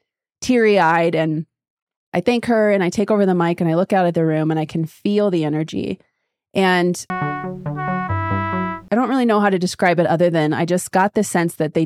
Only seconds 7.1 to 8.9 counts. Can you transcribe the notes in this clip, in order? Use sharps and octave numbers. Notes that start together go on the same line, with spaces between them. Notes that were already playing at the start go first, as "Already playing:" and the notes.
Already playing: F#3 F#4
D3
F#3
D3
F#4
F#3
G2 E4
G2
F#3